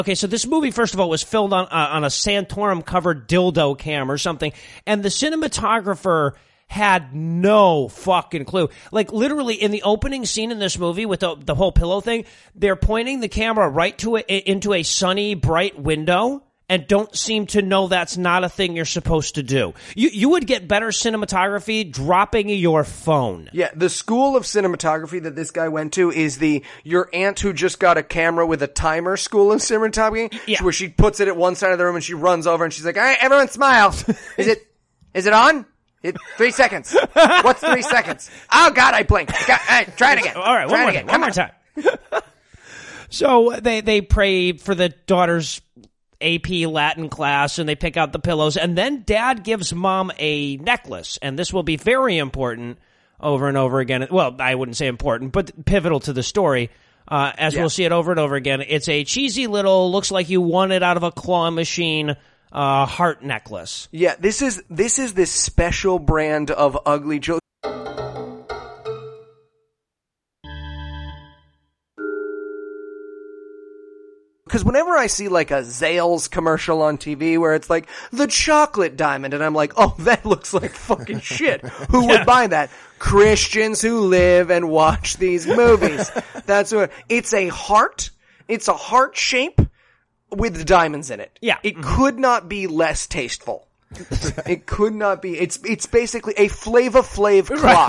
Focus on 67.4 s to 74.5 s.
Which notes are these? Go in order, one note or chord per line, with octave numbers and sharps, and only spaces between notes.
B1 F2 G#3 D4 G#4 E5
A#1 F4
F#3 G#3 E4 F#4
B1
A#3 E4 F#4 G#4 A#4
A3 D#6
D2 D3 A5 B5 G6 G#6
D#4 G4 G#4 F6 F#6